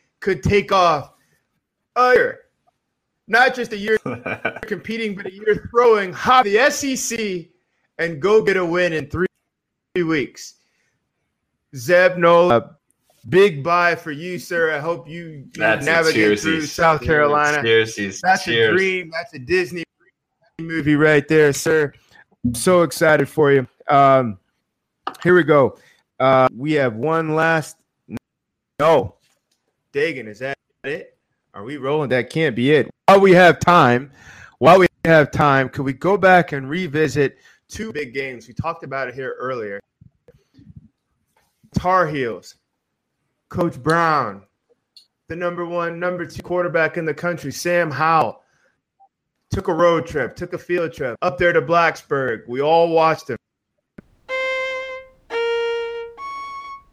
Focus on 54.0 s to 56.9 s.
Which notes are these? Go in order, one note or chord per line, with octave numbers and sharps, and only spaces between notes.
C5
A#4
C#6